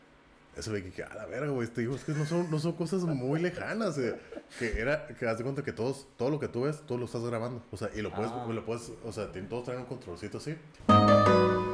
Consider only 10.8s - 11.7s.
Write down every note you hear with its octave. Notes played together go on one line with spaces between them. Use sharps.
G#2 D#5
D5
F#3 B4